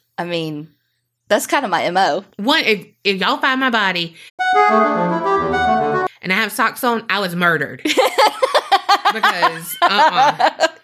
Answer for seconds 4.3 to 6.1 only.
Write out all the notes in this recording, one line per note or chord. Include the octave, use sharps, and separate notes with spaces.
F#5
G#4
A3
D4
F3
E4
G4
E2
F#5
A3
D3
F#4